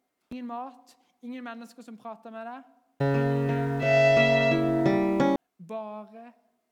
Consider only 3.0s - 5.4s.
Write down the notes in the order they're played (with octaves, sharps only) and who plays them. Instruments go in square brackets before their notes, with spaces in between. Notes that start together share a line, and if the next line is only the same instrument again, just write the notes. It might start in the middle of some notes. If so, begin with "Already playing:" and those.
Already playing: [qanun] C#3
A#3
A#3
[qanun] C#3 [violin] E5
[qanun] A#3
E4
G3
C#4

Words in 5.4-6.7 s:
Bare